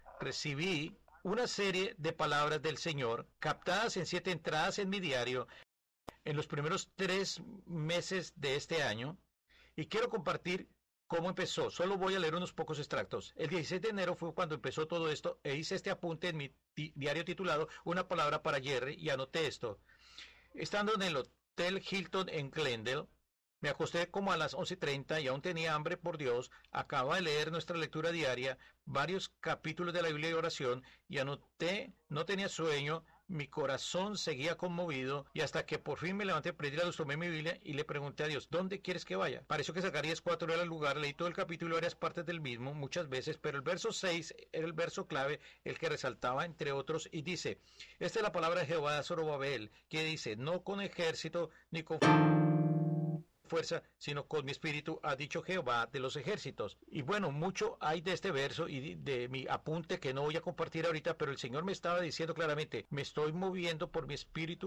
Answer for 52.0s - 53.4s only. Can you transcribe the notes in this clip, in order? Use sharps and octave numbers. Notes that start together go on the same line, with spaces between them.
D#3 F3 D4 A4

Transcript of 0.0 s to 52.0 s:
recibí una serie de palabras del Señor captadas en siete entradas en mi diario en los primeros tres meses de este año y quiero compartir cómo empezó. Solo voy a leer unos pocos extractos. El 16 de enero fue cuando empezó todo esto e hice este apunte en mi diario titulado Una palabra para Jerry y anoté esto. Estando en el Hotel Hilton en Glendale, me acosté como a las 11.30 y aún tenía hambre por Dios. Acaba de leer nuestra lectura diaria, varios capítulos de la Biblia y oración y anoté, no tenía sueño, mi corazón seguía conmovido y hasta que por fin me levanté, prendí la luz, tomé mi Biblia y le pregunté a Dios, ¿dónde quieres que vaya? Pareció que Zacarías 4 era el lugar, leí todo el capítulo, varias partes del mismo, muchas veces, pero el verso 6 era el verso clave, el que resaltaba entre otros y dice, esta es la palabra de Jehová de Zorobabel, que dice, no con ejército ni con